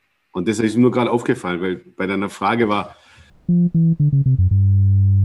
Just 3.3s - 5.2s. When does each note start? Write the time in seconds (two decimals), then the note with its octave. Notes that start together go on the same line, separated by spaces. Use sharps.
3.49 F3
3.74 E3
4.00 D3
4.12 C#3
4.26 C3
4.38 F#2
4.51 G2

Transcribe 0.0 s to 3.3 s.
Und das ist mir nur gerade aufgefallen, weil bei deiner Frage war,